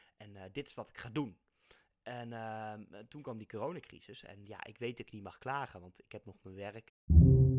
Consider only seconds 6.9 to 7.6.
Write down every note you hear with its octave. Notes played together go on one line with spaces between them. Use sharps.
E2
D#3
C3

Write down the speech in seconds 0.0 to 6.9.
En dit is wat ik ga doen. En ehm, toen kwam die coronacrisis. En ja, ik weet dat ik niet mag klagen, want ik heb nog mijn werk.